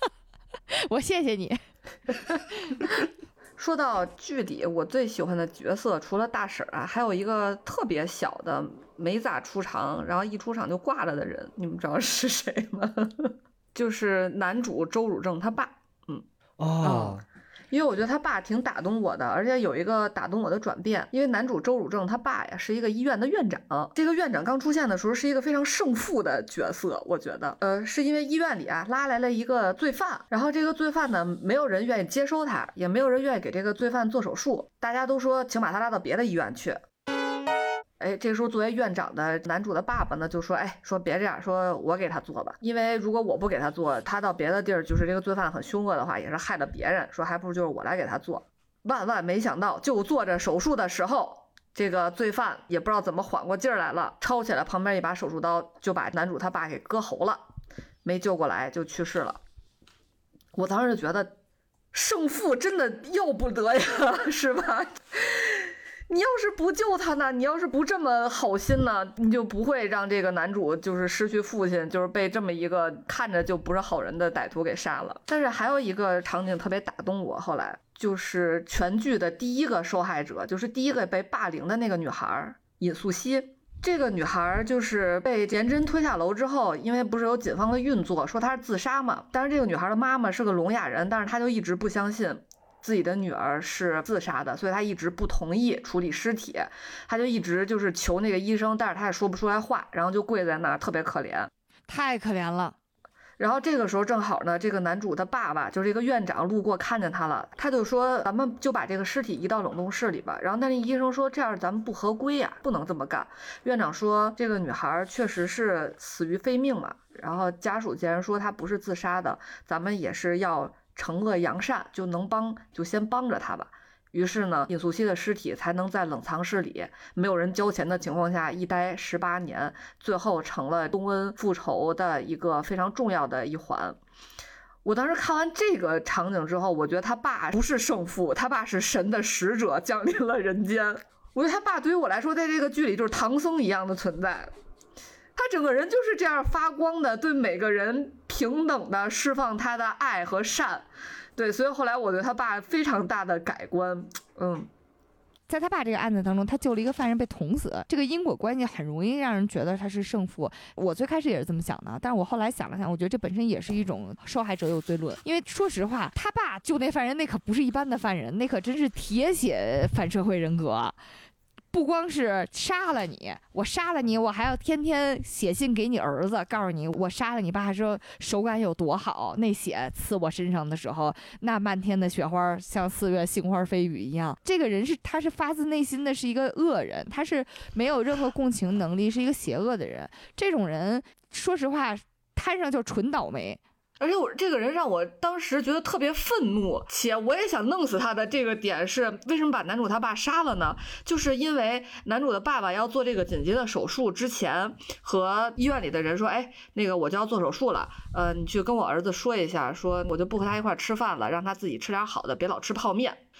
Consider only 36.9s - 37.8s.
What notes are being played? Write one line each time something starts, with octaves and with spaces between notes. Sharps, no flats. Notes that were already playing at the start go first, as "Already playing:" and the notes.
C#4 G#4 A4 B4
A4 D#5 F#5 A#5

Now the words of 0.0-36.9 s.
我谢谢你。说到剧里，我最喜欢的角色除了大婶啊，还有一个特别小的，没咋出场，然后一出场就挂了的人，你们知道是谁吗？就是男主周汝正他爸，嗯，哦，因为我觉得他爸挺打动我的，而且有一个打动我的转变。因为男主周汝正他爸呀是一个医院的院长，这个院长刚出现的时候是一个非常胜负的角色，我觉得，呃，是因为医院里啊拉来了一个罪犯，然后这个罪犯呢没有人愿意接收他，也没有人愿意给这个罪犯做手术，大家都说请把他拉到别的医院去。